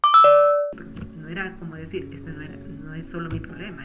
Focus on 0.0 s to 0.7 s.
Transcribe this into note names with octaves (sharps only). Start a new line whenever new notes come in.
D6
E6
D5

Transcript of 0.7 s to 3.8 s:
problema, no era como decir, esto no, era, no es solo mi problema,